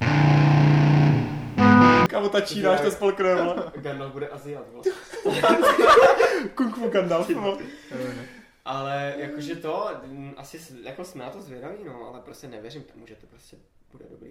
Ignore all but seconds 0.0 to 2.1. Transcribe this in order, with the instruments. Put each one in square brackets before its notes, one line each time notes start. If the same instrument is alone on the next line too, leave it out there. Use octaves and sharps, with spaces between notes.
[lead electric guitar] A#2 D3
[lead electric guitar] G#2 [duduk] B3
[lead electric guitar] F3 D#4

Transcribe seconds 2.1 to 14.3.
Kámo, ta Čína, až to spolkne, vole. Gandalf bude Aziat. Kung Fu Gandalf. Ale jakože to, asi jako jsme na to zvědaví, no, ale prostě nevěřím tomu, že to prostě bude dobrý